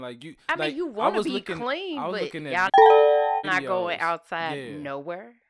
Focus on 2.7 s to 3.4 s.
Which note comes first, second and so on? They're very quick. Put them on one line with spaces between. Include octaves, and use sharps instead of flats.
G5 A4 A5 F#5 D5